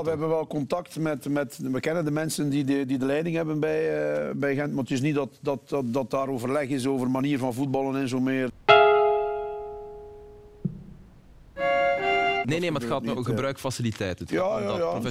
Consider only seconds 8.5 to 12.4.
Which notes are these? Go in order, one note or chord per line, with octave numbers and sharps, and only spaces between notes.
G#4 E5 F5
C#5 F5
G4 F5